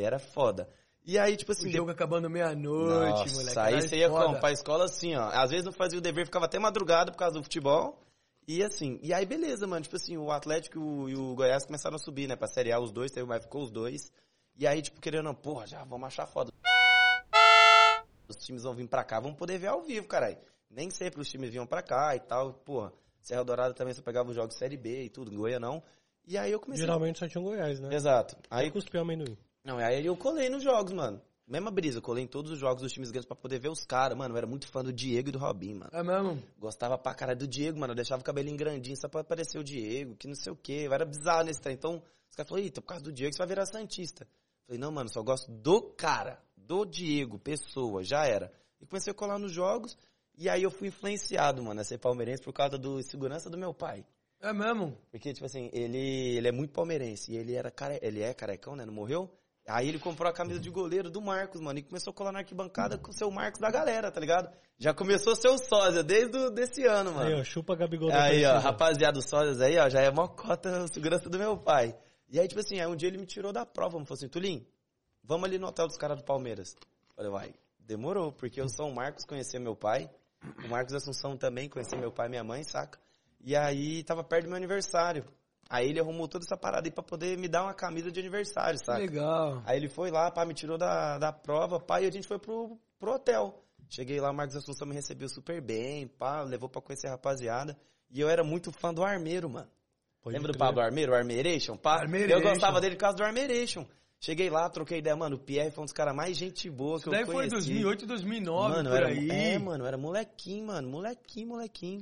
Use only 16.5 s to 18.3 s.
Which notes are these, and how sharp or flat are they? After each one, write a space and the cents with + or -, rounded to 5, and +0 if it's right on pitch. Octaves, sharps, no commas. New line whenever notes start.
B4 -5 F#5 +0
A4 +0 F5 -35